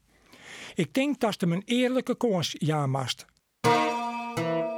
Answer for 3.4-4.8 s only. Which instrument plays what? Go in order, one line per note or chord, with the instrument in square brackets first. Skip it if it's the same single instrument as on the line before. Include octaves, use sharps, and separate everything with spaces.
[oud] D#3 [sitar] A#3
[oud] E3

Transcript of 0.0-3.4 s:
Ik denk dat ze een eerlijke kans jaarmast.